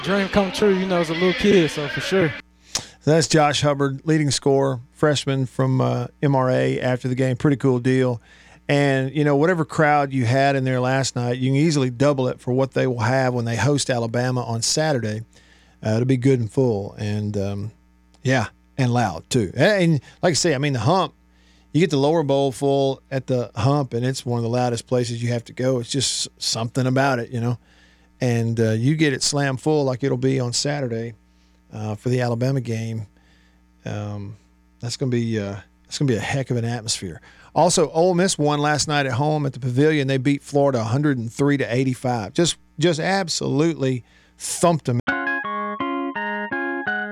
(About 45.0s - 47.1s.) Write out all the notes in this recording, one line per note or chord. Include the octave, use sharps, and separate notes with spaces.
C#4 F4 F#5
G#5
G#3 C#6
C#4 F4 C6
G#3 A#5
C#4 F4 G#5
G#3 F#5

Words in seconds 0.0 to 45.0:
dream come true, you know, as a little kid, so for sure. That's Josh Hubbard, leading scorer, freshman from uh, MRA after the game. Pretty cool deal. And, you know, whatever crowd you had in there last night, you can easily double it for what they will have when they host Alabama on Saturday. Uh, it'll be good and full. And, um, yeah, and loud, too. And like I say, I mean, the hump you get the lower bowl full at the hump, and it's one of the loudest places you have to go. It's just something about it, you know. And uh, you get it slam full like it'll be on Saturday uh, for the Alabama game. Um, that's gonna be uh, that's gonna be a heck of an atmosphere. Also, Ole Miss won last night at home at the Pavilion. They beat Florida 103 to 85. Just just absolutely thumped them